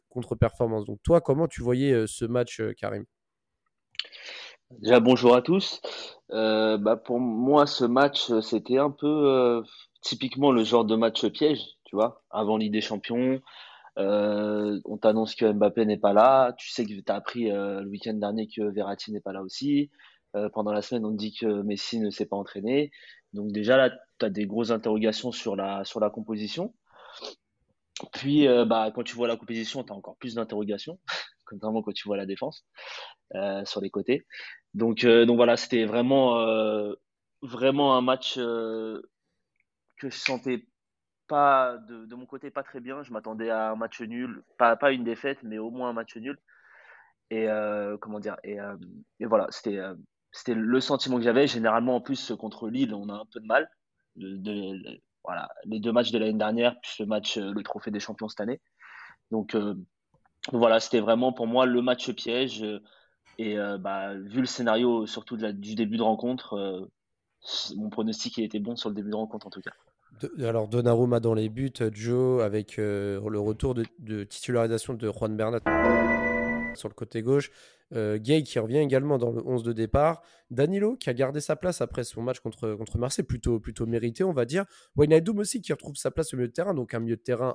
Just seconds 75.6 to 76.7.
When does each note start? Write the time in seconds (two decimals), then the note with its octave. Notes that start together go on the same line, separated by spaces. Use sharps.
75.66 D2 G#3 E4 D5 B6
75.83 A#3 D4 F4 B4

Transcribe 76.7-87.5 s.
sur le côté gauche, euh, Gay qui revient également dans le 11 de départ, Danilo qui a gardé sa place après son match contre, contre Marseille, plutôt, plutôt mérité on va dire, Wijnaldum aussi qui retrouve sa place au milieu de terrain, donc un milieu de terrain